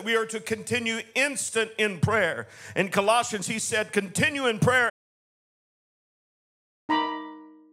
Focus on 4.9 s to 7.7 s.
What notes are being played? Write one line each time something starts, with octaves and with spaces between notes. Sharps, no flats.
D#4 A#5 B5 D6